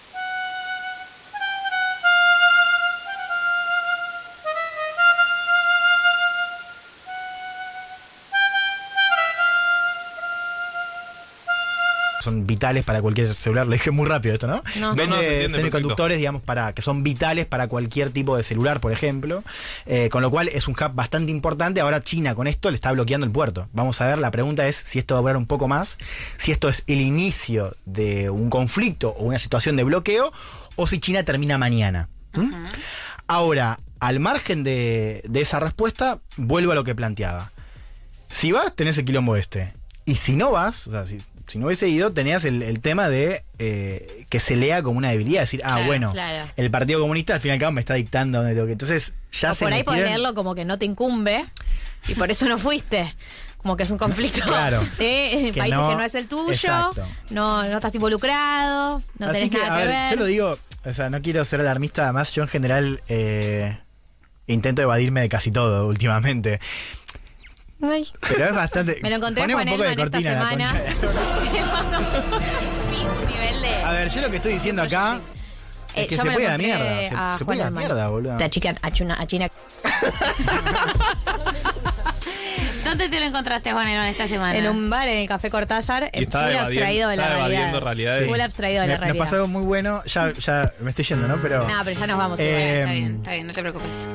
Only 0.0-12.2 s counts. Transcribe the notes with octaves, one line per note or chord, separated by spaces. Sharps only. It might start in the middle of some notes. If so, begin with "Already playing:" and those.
F#5
G#5
G5
G5
F#5
F5
G5
F#5
F5
D#5
E5
D#5
F5
F5
F#5
G5
G5
G5
F5
E5
F5
E5
F5
F5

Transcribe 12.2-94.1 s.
son vitales para cualquier celular. Le dije muy rápido esto, ¿no? No. Vende No, no, se entiende, semiconductores, digamos, para que son vitales para cualquier tipo de celular, por ejemplo. Eh, con lo cual es un hub bastante importante. Ahora China con esto le está bloqueando el puerto. Vamos a ver, la pregunta es si esto va a durar un poco más, si esto es el inicio de un conflicto o una situación de bloqueo, o si China termina mañana. ¿Mm? Ahora, al margen de, de esa respuesta, vuelvo a lo que planteaba. Si vas, tenés el quilombo este. Y si no vas, o sea, si, si no hubiese ido, tenías el, el tema de eh, que se lea como una debilidad. Decir, ah, Claro, bueno, claro. el Partido Comunista al fin y al cabo me está dictando dónde tengo que. Entonces, ya O se por ahí podés metieron- leerlo como que no te incumbe y por eso no fuiste. Como que es un conflicto Claro. de Que países no- que no es el tuyo, Exacto. no, no estás involucrado, no Así tenés que, nada a que ver, ver. yo lo digo, o sea, no quiero ser alarmista, además yo en general eh, intento evadirme de casi todo últimamente. Ay. Pero es bastante. Me lo encontré de Elman esta cortina, semana. A ver, yo lo que estoy diciendo acá es Eh, que se puede la mierda. Se, a se Juan puede la mierda, boludo. Te achican a China, a China. ¿Dónde te lo encontraste, Juan Elman, esta semana? En un bar en el Café Cortázar, full abstraído de la estaba realidad. Full abstraído de Me, la me realidad. pasó algo muy bueno, ya, ya me estoy yendo, ¿no? Pero. No, pero ya nos vamos. Eh. Bueno, está bien, está bien, no te preocupes.